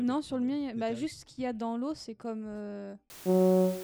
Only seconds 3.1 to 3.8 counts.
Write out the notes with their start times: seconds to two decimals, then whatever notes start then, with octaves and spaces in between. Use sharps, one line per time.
3.26 F#3